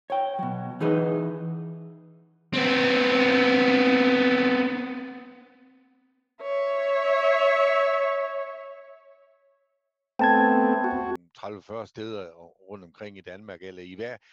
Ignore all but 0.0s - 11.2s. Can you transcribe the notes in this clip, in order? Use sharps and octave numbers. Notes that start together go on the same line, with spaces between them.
C#5 G5
B2 F#3
E3 D#4 G#4 B4 D#5
B3 C4
C#5 E5
A3 B3 C4 G5 A5 G#6
F#4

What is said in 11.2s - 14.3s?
30-40 steder rundt omkring i Danmark, eller i hver.